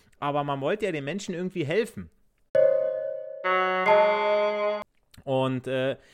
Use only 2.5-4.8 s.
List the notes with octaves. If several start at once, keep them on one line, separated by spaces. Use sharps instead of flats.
C5 C#5 D#5
F#3
G#3 D#5 A5 C7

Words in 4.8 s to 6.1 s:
Und äh,